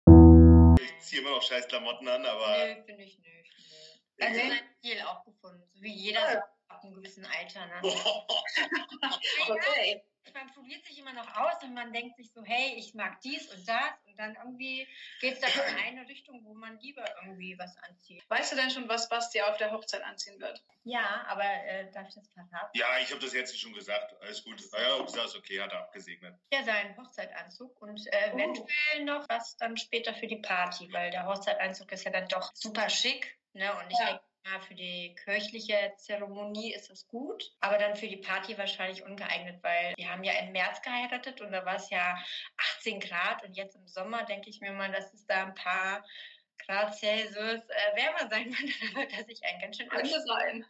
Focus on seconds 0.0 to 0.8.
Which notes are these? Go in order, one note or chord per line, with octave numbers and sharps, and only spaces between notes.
E2